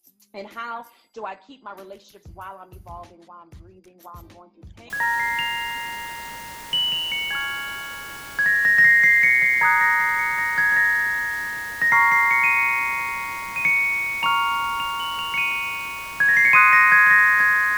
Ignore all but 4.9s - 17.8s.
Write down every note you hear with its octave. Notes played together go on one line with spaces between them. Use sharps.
G#6
A#5 F6 A#6
C7
F7
F#7
F7
C#7
G#5 C#6 F6 G#6
G#6
A#6
A#6
A#6
C7
C7
C#7
C7
A#5 D#6 F#6 G#6
A#6
C7
C#7
A#6
G#6
G#6
A#6
A#6
A#5 C#6 F6 C7
C7
C#7
D#7
C#7
D#7
C#7
A#5 C#6 F6 F7
F7
F#7
F7
C#7
D#7
G#6
A#6
C7
C#7
C6 D#6 F#6 D#7
A#6
G#6
G#6
A#6
G#6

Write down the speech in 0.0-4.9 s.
And how do I keep my relationships while I'm evolving, while I'm grieving, while I'm going through pain?